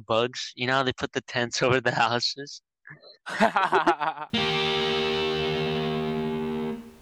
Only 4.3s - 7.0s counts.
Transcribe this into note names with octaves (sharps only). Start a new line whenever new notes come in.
A#3 G4